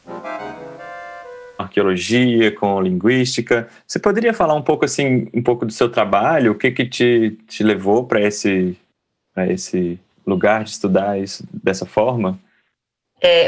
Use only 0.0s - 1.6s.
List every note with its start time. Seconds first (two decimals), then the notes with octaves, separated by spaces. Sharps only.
0.06 A#2 F3 G3 G#3 C4
0.24 D#4 C5 E5 F5 G#5 D6
0.39 D#2 C#3 G#3 D#4 F#5 F#6
0.54 C#3 E3
0.78 C5 D5 F5
1.24 B4